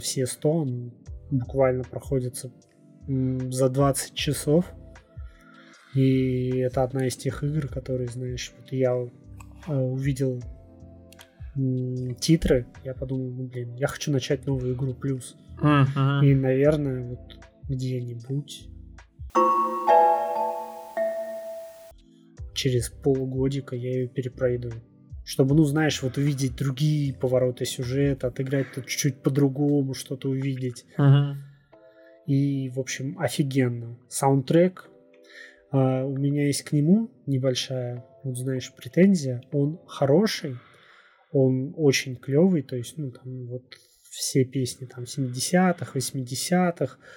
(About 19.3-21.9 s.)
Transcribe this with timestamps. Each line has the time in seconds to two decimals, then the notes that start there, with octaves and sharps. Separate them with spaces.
19.35 F4 C5 A#5 C#6 E6
19.87 B4 D5 E5 G#5 A5
20.36 A5
20.97 E5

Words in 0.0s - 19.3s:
все 100, он буквально проходится за 20 часов. И это одна из тех игр, которые, знаешь, вот я э, увидел титры, я подумал, ну блин, я хочу начать новую игру плюс. Мгм. И, наверное, вот где-нибудь